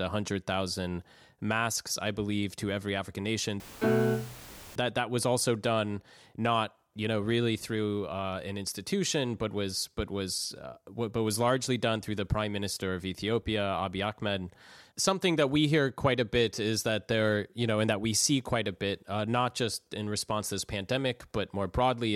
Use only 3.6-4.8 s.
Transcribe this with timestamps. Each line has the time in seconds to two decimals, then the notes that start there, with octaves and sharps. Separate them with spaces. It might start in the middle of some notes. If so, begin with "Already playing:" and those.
3.81 B2 A3